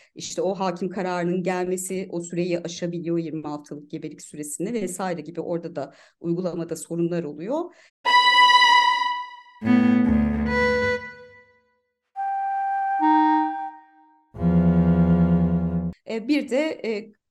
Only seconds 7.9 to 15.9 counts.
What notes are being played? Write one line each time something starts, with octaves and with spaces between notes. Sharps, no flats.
B5
A2 B3
D2
B4
G5
D#4
E2 F3